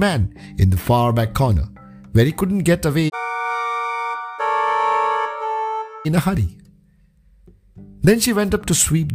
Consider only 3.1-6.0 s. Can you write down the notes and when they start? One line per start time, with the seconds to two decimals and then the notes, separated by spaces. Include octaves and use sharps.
3.13 A#4 F#5 D6
4.39 A4 A#4 C#5 D5
5.41 A4